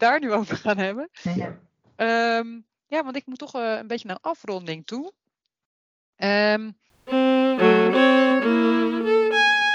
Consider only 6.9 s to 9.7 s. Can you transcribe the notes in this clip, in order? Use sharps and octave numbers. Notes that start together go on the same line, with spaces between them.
C4
F#3 A3
C4 C#5
A#3 E4
A4
G#5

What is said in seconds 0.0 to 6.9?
daar nu over gaan hebben. Ja. Ehm, ja, want ik moet toch eh, een beetje naar afronding toe. Ehm,